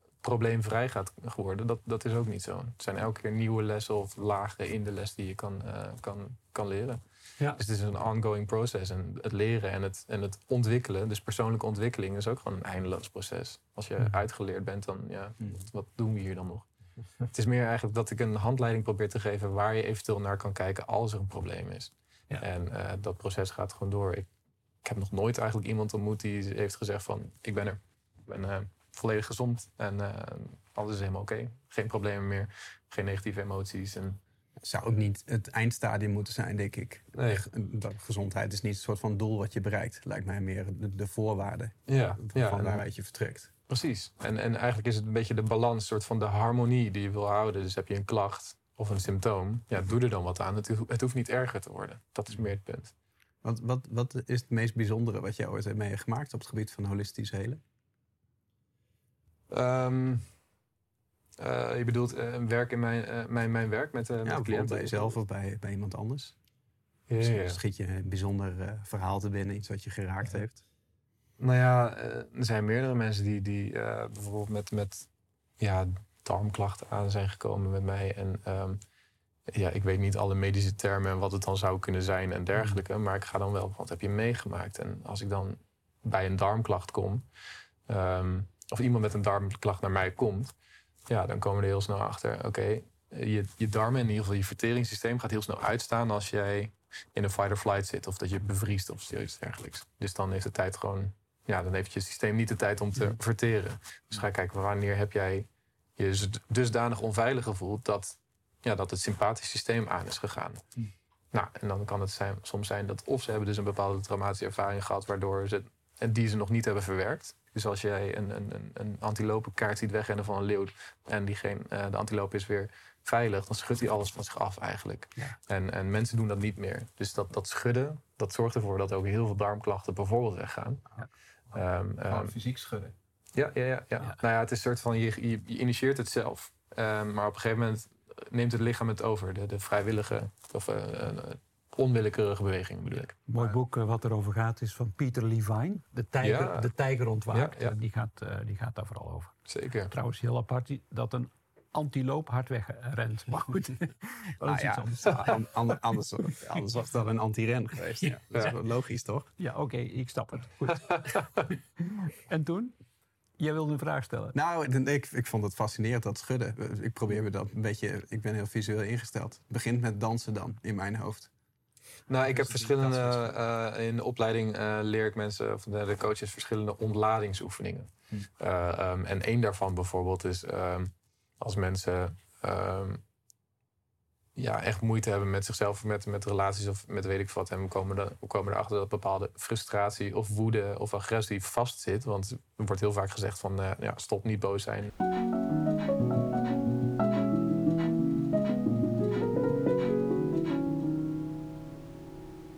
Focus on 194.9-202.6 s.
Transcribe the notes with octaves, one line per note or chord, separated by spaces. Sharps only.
F#3 F#5
A#3
C#4 E5
D#3
G#3 D#5
C#4
C#5
B2
E5
B2
A#3 F#5
C#4
B2
B2
G#3 E5
C#4
E3
E3
E3
A#3
C#3
C#3
G#3 D#5
B3
A#2
A#2
F#3 G#4
B3 A#4
C#3 B4
A#4
C#3
F#3 B4
A#3
G#4
C#4
F#4
D#3
F#3 E4
C#4
D#3
D#3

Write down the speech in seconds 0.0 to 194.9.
probleemvrij gaat worden. Dat, dat is ook niet zo. Het zijn elke keer nieuwe lessen of lagen in de les die je kan, uh, kan, kan leren. Ja. Dus het is een ongoing proces. En het leren en het, en het ontwikkelen, dus persoonlijke ontwikkeling, is ook gewoon een eindeloos proces. Als je uitgeleerd bent, dan ja, wat, wat doen we hier dan nog? het is meer eigenlijk dat ik een handleiding probeer te geven waar je eventueel naar kan kijken als er een probleem is. En uh, dat proces gaat gewoon door. Ik, ik, heb nog nooit eigenlijk iemand ontmoet die heeft gezegd van... ik ben er, ik ben uh, volledig gezond en uh, alles is helemaal oké. Okay. Geen problemen meer, geen negatieve emoties. En, het zou ook niet het eindstadium moeten zijn, denk ik. Nee. Dat gezondheid is niet een soort van doel wat je bereikt. Lijkt mij meer de, de voorwaarde ja, van ja, waaruit je vertrekt. Precies. En, en eigenlijk is het een beetje de balans, soort van de harmonie die je wil houden. Dus heb je een klacht, of een symptoom, ja, doe er dan wat aan. Het, het hoeft niet erger te worden. Dat is meer het punt. Wat, wat, wat is het meest bijzondere wat jij ooit hebt meegemaakt op het gebied van holistisch helen? Um, uh, je bedoelt uh, werk in mijn, uh, mijn, mijn werk met, ja, met cliënten? bij jezelf of bij, bij iemand anders? Ja, ja. Schiet je een bijzonder verhaal te binnen, iets wat je geraakt heeft? Nou ja, er zijn meerdere mensen die, die bijvoorbeeld met, met ja, darmklachten aan zijn gekomen met mij. En um, ja, ik weet niet alle medische termen en wat het dan zou kunnen zijn en dergelijke. Maar ik ga dan wel, wat heb je meegemaakt? En als ik dan bij een darmklacht kom, um, of iemand met een darmklacht naar mij komt, ja, dan komen we er heel snel achter. Oké, je, je darmen, in ieder geval je verteringssysteem, gaat heel snel uitstaan als jij in een fight or flight zit of dat je bevriest of zoiets dergelijks. Dus dan heeft de tijd gewoon, ja, dan heeft je systeem niet de tijd om te verteren. Dus ga kijken wanneer heb jij je dus dusdanig onveilig gevoeld dat, ja, dat het sympathisch systeem aan is gegaan. Hm. Nou, en dan kan het zijn, soms zijn dat of ze hebben dus een bepaalde traumatische ervaring gehad, waardoor ze, en die ze nog niet hebben verwerkt. Dus als jij een, een, een antilopenkaart ziet wegrennen van een leeuw en diegene, uh, de antiloop is weer veilig, dan schudt hij alles van zich af eigenlijk. Ja. En, en mensen doen dat niet meer. Dus dat, dat schudden, dat zorgt ervoor dat ook heel veel darmklachten bijvoorbeeld weggaan. Ja. Um, fysiek schudden. Ja, ja, ja, ja. Nou ja, het is een soort van, je, je, initieert het zelf. Um, maar op een gegeven moment neemt het lichaam het over. De, de vrijwillige of, uh, onwillekeurige bewegingen bedoel ik. Mooi boek eh, wat erover gaat is van Peter Levine. De tijger, Ja. de tijger ontwaakt. Ja, ja. En Die, gaat, eh, die gaat daar vooral over. Zeker. Trouwens, heel apart dat een antiloop hard wegrent. Maar goed, dat is Nou iets ja, anders. an- an- anders, anders was het wel een anti-ren geweest. Ja. Dat is wel logisch, toch? Ja, oké, ik snap het. Goed. en toen? Jij wilde een vraag stellen. Nou, ik, ik vond het fascinerend, dat schudden. Ik probeer me dat een beetje... Ik ben heel visueel ingesteld. Het begint met dansen dan, in mijn hoofd. Nou, ik heb Dus verschillende. eh, in de opleiding eh, leer ik mensen, of de, de coaches, verschillende ontladingsoefeningen. Eh, ehm, en één daarvan bijvoorbeeld is ehm, als mensen ehm, ja, echt moeite hebben met zichzelf, met, met relaties of met weet ik wat. En we komen, er, we komen erachter dat bepaalde frustratie of woede of agressie vastzit. Want er wordt heel vaak gezegd van eh, ja, stop niet boos zijn.